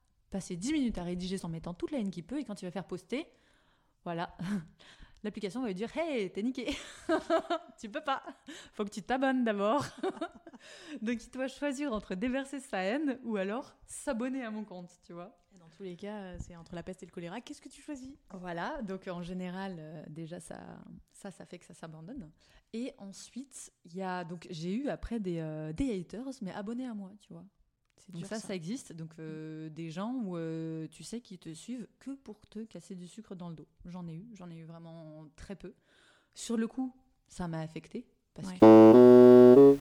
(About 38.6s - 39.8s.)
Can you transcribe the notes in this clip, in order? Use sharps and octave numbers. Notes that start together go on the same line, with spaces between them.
A2
B2
C#3